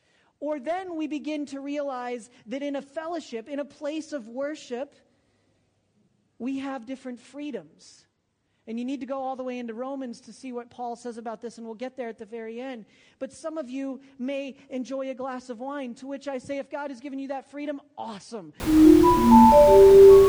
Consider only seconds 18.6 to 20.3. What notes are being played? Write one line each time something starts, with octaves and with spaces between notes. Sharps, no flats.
D#4
F4
B5
A#3
A5
D5
G4
G4
C#6